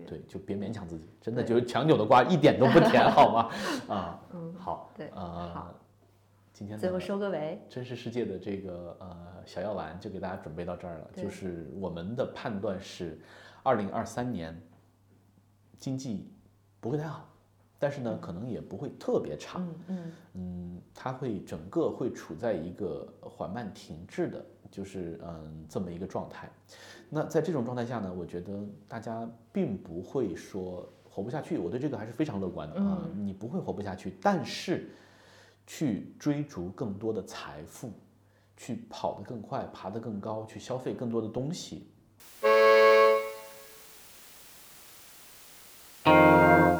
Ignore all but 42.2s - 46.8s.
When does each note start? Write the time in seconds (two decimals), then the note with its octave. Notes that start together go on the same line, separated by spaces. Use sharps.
42.45 A3 C#5
46.07 F2 D#3 D#4 C5 F5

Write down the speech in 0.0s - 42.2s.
对，就别勉强自己，真的就是强扭的瓜一点都不甜， 好吗？啊， 嗯好，对呃好，今天最后收个尾。真实世界的这个呃小药丸就给大家准备到这儿了，就是我们的判断是，二零二三年经济不会太好，但是呢，可能也不会特别差，嗯嗯嗯，它会整个会处在一个缓慢停滞的，就是嗯这么一个状态。那在这种状态下呢，我觉得大家并不会说活不下去，我对这个还是非常乐观的啊。你不会活不下去，但是去追逐更多的财富，去跑得更快，爬得更高，去消费更多的东西，